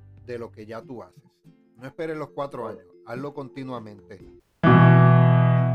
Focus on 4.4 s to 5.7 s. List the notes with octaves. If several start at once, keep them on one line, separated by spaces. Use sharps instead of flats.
B2 E3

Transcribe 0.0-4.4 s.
de lo que ya tú haces. No esperes los cuatro años, hazlo continuamente.